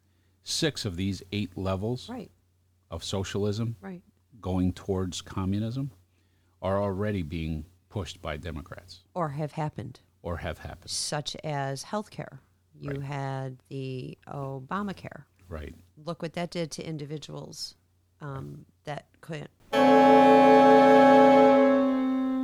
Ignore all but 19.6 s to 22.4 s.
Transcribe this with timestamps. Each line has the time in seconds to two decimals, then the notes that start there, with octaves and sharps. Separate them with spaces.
19.73 F2 D3 A3 C4 C#5 G#5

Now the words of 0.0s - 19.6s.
Six of these eight levels Right. of socialism Right. going towards communism are already being pushed by Democrats Or have happened, or have happened. such as healthcare. You Right. had the Obamacare. Right. Look what that did to individuals. um, that couldn't